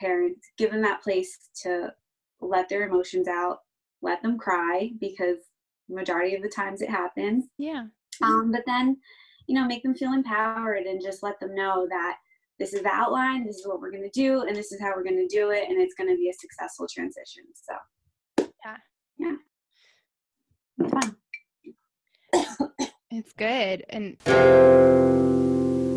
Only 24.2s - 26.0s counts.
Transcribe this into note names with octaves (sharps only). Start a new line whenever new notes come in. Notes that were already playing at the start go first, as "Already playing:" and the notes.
F2 C3 E3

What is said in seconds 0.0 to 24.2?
parents give them that place to let their emotions out let them cry because majority of the times it happens. Yeah. Um, but then you know make them feel empowered and just let them know that this is the outline this is what we're going to do and this is how we're going to do it and it's going to be a successful transition. So yeah. yeah. Fun it's good. And,